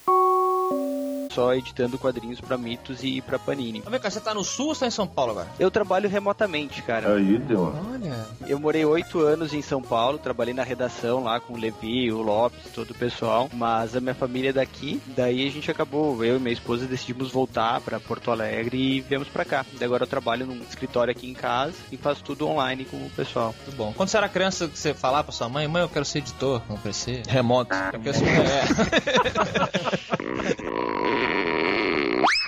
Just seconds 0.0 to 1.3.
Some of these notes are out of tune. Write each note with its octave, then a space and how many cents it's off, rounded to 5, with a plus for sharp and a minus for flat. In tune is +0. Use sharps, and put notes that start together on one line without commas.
F#4 +0 F#5 +40 C#6 +0
C4 +35 D5 -35